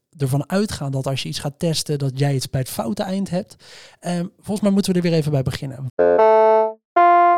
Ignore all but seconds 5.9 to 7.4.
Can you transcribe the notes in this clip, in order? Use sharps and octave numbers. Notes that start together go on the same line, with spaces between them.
F2
A3
F4